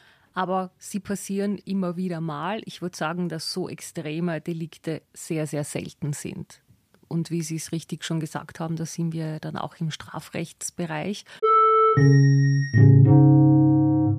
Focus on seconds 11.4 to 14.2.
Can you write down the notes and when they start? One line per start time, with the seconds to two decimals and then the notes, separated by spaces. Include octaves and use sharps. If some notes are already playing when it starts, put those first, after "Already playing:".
11.42 A4
11.97 C#3 A#6
12.73 A2 C#3
13.05 G#2 C#3